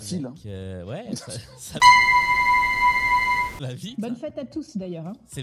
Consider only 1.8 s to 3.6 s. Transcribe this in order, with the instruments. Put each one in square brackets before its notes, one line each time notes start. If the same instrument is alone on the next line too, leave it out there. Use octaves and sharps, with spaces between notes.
[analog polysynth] B5 C7